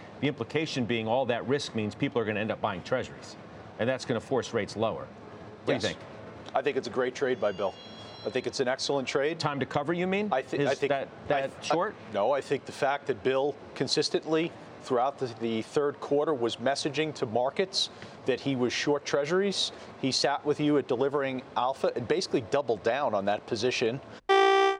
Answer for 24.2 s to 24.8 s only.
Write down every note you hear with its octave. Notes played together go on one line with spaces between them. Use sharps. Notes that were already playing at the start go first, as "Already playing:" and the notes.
G4